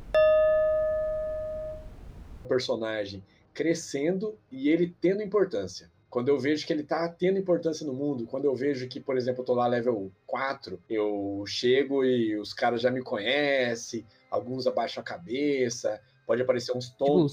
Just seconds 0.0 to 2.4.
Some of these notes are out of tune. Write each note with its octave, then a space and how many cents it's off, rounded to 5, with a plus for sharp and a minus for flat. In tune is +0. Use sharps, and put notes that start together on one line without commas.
D#5 +0